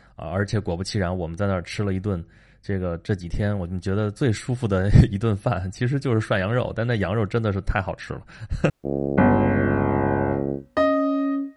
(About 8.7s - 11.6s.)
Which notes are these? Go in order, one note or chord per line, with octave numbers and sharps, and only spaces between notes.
C#2
G1
C#4 D#5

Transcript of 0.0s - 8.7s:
啊，而且果不其然，我们在那儿吃了一顿。这个这几天我们觉得最舒服的 一顿饭，其实就是涮羊肉，但那羊肉真的是太好吃了，